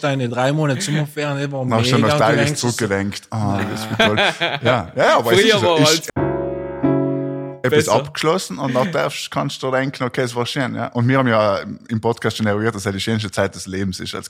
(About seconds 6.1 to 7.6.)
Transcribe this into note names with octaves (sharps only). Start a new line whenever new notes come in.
C#2 C#3 F#3 C#4 E4
C#3 F#3 C#4 E4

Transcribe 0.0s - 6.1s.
du deine drei Monate Sommerferien, das war Dann hast du nostalgisch zurückgedenkt. Ah, das ist toll. Ja, ja, aber es Früher ist, so, war ist